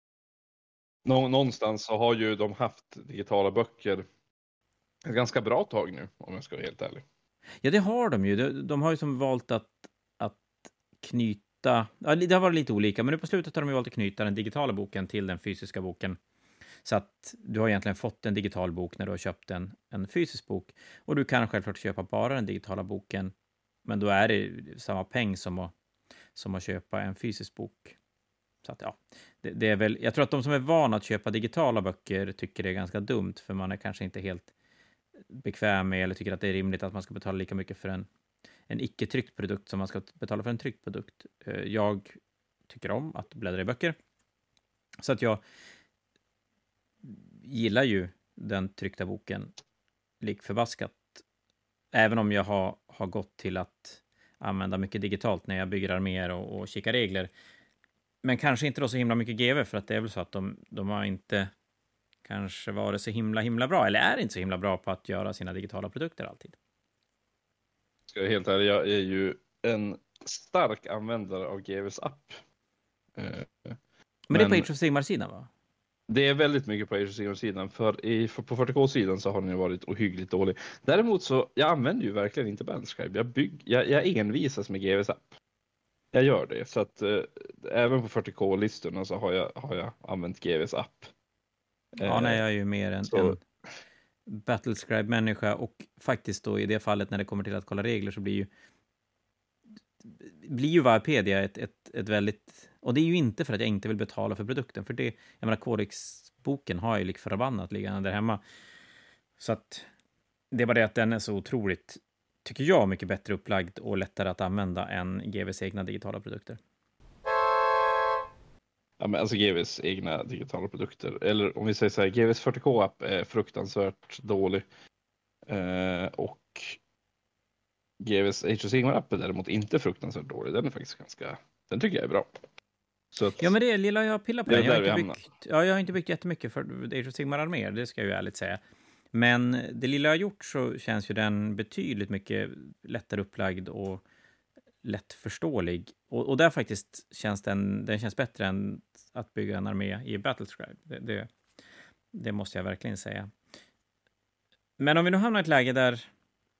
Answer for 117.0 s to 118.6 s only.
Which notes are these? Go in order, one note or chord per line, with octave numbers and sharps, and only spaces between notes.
A4 C5 C#5 E5 G#5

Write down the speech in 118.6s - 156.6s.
Ja, men alltså GVs egna digitala produkter, eller om vi säger så här, GVs 40K-app är fruktansvärt dålig. Eh, och GVs Age of Sigmar-appen däremot inte fruktansvärt dålig. Den är faktiskt ganska, den tycker jag är bra. Att, ja, men det lilla jag pillar på den. Jag har, inte byggt, ja, jag har inte byggt jättemycket för Age of Sigmar-arméer, det ska jag ju ärligt säga. Men det lilla jag har gjort så känns ju den betydligt mycket lättare upplagd och lättförståelig. Och, och där faktiskt känns den, den känns bättre än att bygga en armé i Battlescribe. Det, det, det måste jag verkligen säga. Men om vi nu hamnar i ett läge där,